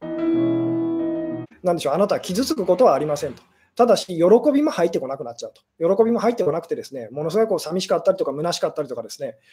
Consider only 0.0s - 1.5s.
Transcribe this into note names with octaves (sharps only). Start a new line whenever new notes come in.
E3 B3 D#4
E4
B2 G#3 C#4
E3 B3
E3 B3 D#4
D#4
B2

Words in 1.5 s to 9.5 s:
何でしょうあなたは傷つくことはありませんと。ただし、喜びも入ってこなくなっちゃうと。喜びも入ってこなくて、ですねものすごいこう寂しかったりとか、虚しかったりとかですね